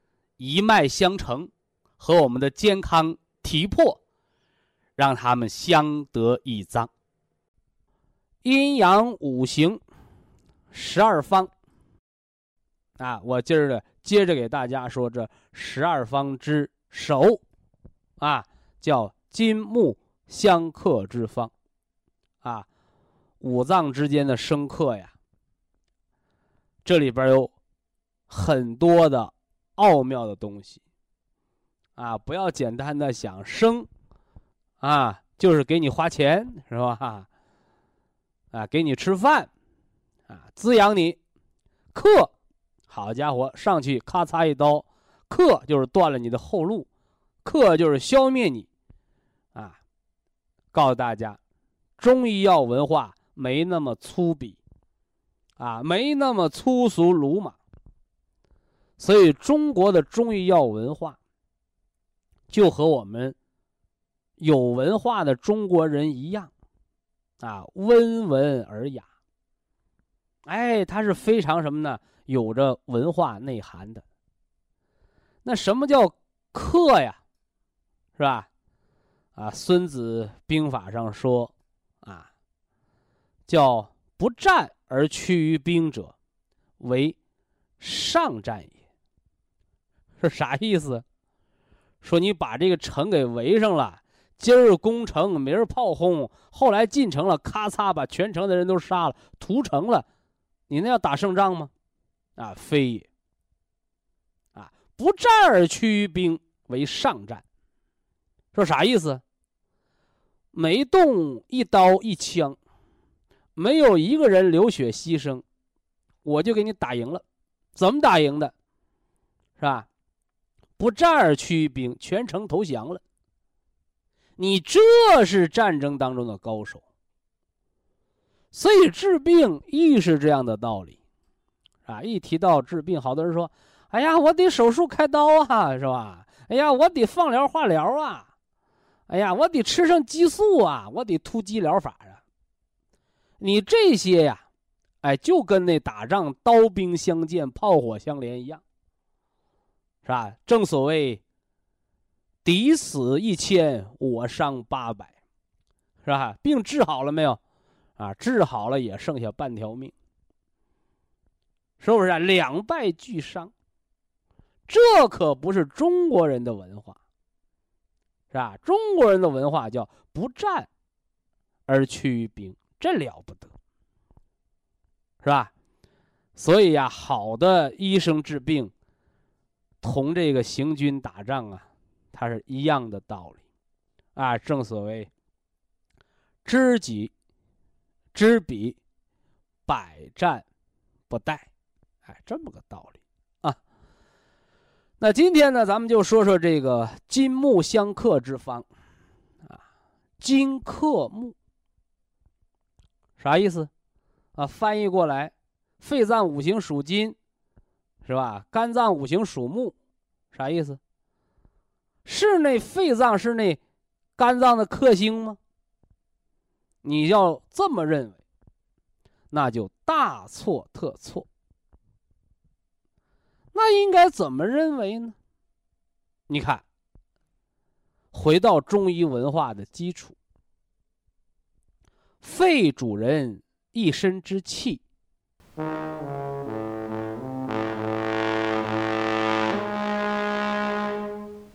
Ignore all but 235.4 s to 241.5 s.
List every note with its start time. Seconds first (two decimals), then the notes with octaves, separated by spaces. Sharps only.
235.58 D#3
236.03 C#3
236.46 A2
236.89 A2
237.19 C3
237.48 A2
237.77 A2
238.64 A2
239.52 G#3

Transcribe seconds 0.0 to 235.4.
一脉相承和我们的健康体魄。让他们相得益彰。阴阳五行，十二方。啊，我今儿呢接着给大家说这十二方之首，啊，叫金木相克之方。啊，五脏之间的生克呀，这里边有很多的奥妙的东西。啊，不要简单的想生。啊，就是给你花钱是吧？啊，给你吃饭，啊，滋养你。克，好家伙，上去咔嚓一刀，克就是断了你的后路，克就是消灭你。啊，告诉大家，中医药文化没那么粗鄙，啊，没那么粗俗鲁莽。所以中国的中医药文化，就和我们。有文化的中国人一样，啊，温文尔雅。哎，他是非常什么呢？有着文化内涵的。那什么叫克呀？是吧？啊，《孙子兵法》上说，啊，叫不战而屈于兵者，为上战也。是啥意思？说你把这个城给围上了。今儿攻城，明儿炮轰，后来进城了，咔嚓把全城的人都杀了，屠城了，你那要打胜仗吗？啊，非也。啊，不战而屈兵为上战。说啥意思？没动一刀一枪，没有一个人流血牺牲，我就给你打赢了。怎么打赢的？是吧？不战而屈兵，全城投降了。你这是战争当中的高手。所以治病亦是这样的道理，啊！一提到治病，好多人说：“哎呀，我得手术开刀啊，是吧？哎呀，我得放疗化疗啊，哎呀，我得吃上激素啊，我得突击疗法啊。”你这些呀，哎，就跟那打仗刀兵相见、炮火相连一样。是吧？正所谓，敌死一千，我伤八百，是吧？病治好了没有？啊，治好了也剩下半条命，是不是啊？两败俱伤，这可不是中国人的文化，是吧？中国人的文化叫不战而屈兵，这了不得，是吧？所以呀，好的医生治病。同这个行军打仗啊，它是一样的道理，啊，正所谓知己知彼，百战不殆，哎，这么个道理啊。那今天呢，咱们就说说这个金木相克之方，啊，金克木，啥意思？啊，翻译过来，肺脏五行属金。是吧？肝脏五行属木，啥意思？是那肺脏是那肝脏的克星吗？你要这么认为，那就大错特错。那应该怎么认为呢？你看，回到中医文化的基础，肺主人一身之气，